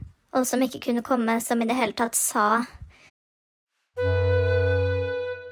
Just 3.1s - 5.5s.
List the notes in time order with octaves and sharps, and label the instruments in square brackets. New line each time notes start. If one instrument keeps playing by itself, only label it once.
[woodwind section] F#2 [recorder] B4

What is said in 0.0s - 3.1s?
og som ikke kunne komme, som i det hele tatt sa